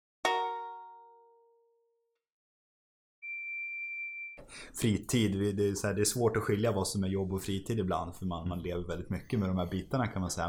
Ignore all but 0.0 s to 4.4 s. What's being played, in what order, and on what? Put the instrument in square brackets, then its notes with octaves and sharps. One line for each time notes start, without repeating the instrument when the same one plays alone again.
[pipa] F#4 A#4
[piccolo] D7